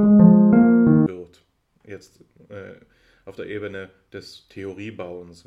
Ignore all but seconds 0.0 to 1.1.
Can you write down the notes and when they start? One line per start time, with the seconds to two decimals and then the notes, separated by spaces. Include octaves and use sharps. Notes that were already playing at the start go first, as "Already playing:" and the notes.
Already playing: G#3
0.19 F3
0.53 A#3
0.87 D#3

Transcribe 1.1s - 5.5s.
wird, jetzt äh, auf der Ebene des Theoriebauens,